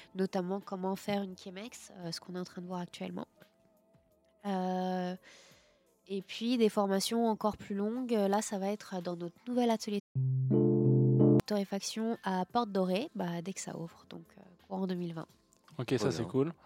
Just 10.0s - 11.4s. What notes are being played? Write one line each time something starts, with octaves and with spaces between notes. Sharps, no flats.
C3
G#3 D4 F4 A4
C3
G#3 D4 F4 A4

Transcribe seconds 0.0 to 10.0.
notamment comment faire une Chemex, euh, ce qu'on est en train de voir actuellement. Euh, et puis des formations encore plus longues, là ça va être dans notre nouvel atelier